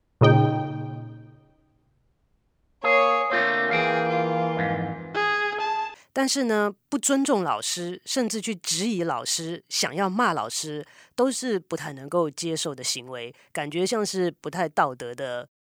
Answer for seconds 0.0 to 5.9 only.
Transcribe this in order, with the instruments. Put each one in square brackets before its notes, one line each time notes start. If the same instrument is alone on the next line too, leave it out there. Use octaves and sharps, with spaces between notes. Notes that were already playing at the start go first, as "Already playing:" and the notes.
[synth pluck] A#2 C#3 D#4 G5
[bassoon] A#3 [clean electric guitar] G#4 [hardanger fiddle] C#5
[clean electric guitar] D3 A3 C4 [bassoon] A#3 [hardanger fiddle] F4
[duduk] E3 [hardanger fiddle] G#4 [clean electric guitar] F5 G5
[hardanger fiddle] F4
[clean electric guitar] F2 G#2
[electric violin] G#4
A5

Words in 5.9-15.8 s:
但是呢，不尊重老师，甚至去质疑老师，想要骂老师，都是不太能够接受的行为，感觉像是不太道德的